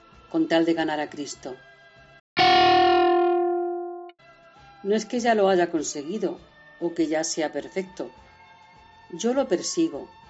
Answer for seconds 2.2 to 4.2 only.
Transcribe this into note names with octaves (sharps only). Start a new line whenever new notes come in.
F4 F#5